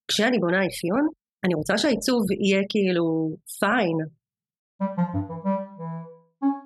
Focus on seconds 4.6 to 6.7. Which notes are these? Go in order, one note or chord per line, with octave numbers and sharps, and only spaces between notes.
G3
F3
G2
E3
G3
E3
C#4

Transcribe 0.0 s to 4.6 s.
כשאני בונה אפיון, אני רוצה שהעיצוב יהיה כאילו פיין.